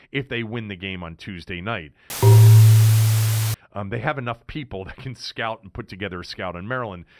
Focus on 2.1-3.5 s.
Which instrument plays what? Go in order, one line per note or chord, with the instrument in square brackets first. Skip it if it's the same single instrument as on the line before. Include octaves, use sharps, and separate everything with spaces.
[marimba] A2